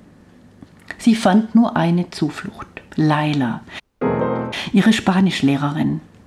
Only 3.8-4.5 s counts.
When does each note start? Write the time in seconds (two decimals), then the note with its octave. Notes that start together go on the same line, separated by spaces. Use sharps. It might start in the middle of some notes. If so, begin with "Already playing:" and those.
4.01 E2 B2 F#3 A3 C4 G#4 A#4
4.21 A#4 C5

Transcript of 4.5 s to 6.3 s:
ihre Spanischlehrerin,